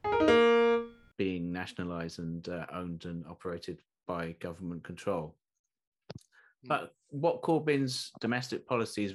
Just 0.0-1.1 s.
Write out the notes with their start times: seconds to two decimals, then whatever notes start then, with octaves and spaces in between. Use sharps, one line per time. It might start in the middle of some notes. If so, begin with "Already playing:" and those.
0.04 G#4
0.12 A#4
0.20 D#4
0.28 A#3